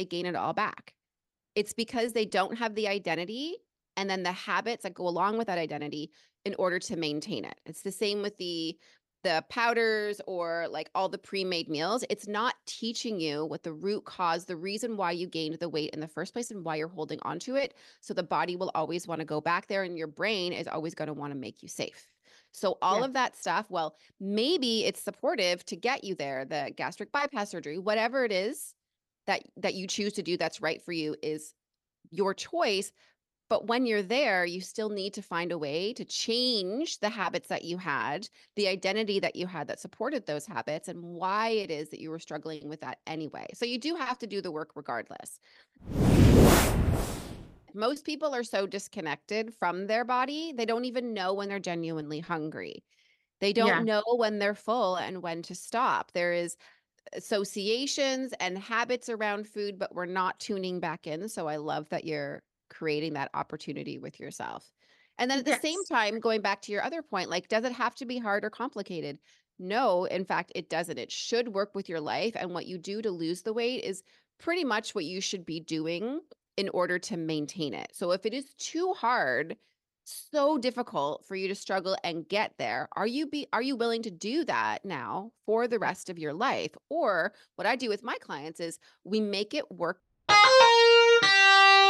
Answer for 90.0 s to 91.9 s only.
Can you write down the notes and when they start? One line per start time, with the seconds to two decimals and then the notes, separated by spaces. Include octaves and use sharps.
90.30 G#4
90.45 C5
90.60 A#4
91.23 G4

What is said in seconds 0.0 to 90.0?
gain it all back. It's because they don't have the identity and then the habits that go along with that identity in order to maintain it. It's the same with the the powders or like all the pre-made meals. It's not teaching you what the root cause, the reason why you gained the weight in the first place and why you're holding on to it. So the body will always want to go back there and your brain is always going to want to make you safe. So all Yeah. of that stuff, well, maybe it's supportive to get you there, the gastric bypass surgery, whatever it is that that you choose to do that's right for you is your choice but when you're there you still need to find a way to change the habits that you had the identity that you had that supported those habits and why it is that you were struggling with that anyway so you do have to do the work regardless most people are so disconnected from their body they don't even know when they're genuinely hungry they don't Yeah. know when they're full and when to stop there is associations and habits around food, but we're not tuning back in. So I love that you're creating that opportunity with yourself. And then at the same time, going back to your other point, like, does it have to be hard or complicated? No, in fact, it doesn't. It should work with your life. And what you do to lose the weight is pretty much what you should be doing in order to maintain it. So if it is too hard, so difficult for you to struggle and get there are you be are you willing to do that now for the rest of your life? Or what i do with my clients is we make it work